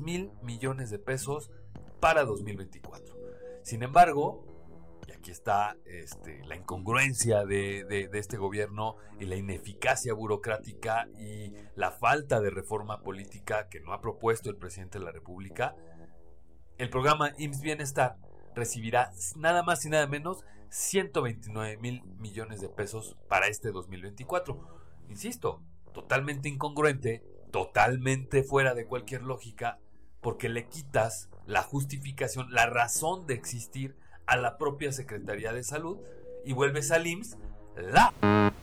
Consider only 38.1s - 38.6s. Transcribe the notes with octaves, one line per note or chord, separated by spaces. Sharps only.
G#2